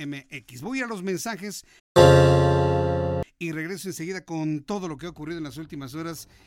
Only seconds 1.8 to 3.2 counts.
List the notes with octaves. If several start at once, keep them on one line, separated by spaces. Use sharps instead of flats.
F2 C#3 F3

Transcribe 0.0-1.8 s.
MX. Voy a los mensajes